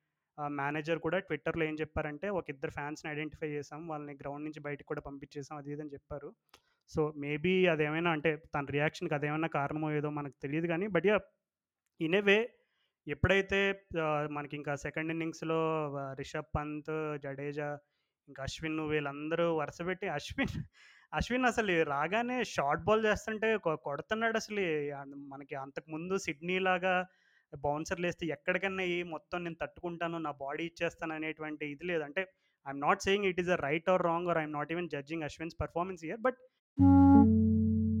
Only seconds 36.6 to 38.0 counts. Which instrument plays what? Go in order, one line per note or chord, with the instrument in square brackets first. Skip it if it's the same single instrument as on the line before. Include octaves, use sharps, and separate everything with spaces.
[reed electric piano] F#2 [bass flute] C#4
[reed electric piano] A3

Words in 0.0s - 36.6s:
మేనేజర్ కూడా ట్విట్టర్లో ఏం చెప్పారంటే ఒక ఇద్దరు ఫ్యాన్స్ని ఐడెంటిఫై చేసాం వాళ్ళని గ్రౌండ్ నుంచి బయటకు కూడా పంపించేసాం అది ఇదని చెప్పారు. సో మేబీ అదేమైనా అంటే తన రియాక్షన్కి అదేమైనా కారణమో ఏదో మనకు తెలియదు కానీ but yeah in a way ఎప్పుడైతే మనకి ఇంకా సెకండ్ ఇన్నింగ్స్లో రిషబ్ పంత్ జడేజా ఇంకా అశ్విన్ వీళ్ళందరూ వరుస పెట్టి అశ్విన్ అశ్విన్ అసలు రాగానే షార్ట్ బాల్ చేస్తుంటే కొ- కొడుతున్నాడు అసలు. మనకి అంతకుముందు సిడ్నీ లాగా బౌన్సర్లు వేస్తే ఎక్కడికన్నా ఈ మొత్తం నేను తట్టుకుంటాను నా బాడీ ఇచ్చేస్తాను అనేటువంటి ఇది లేదు. అంటే I'm not saying it is a right or wrong or I'm not even judging Ashwin's performance year but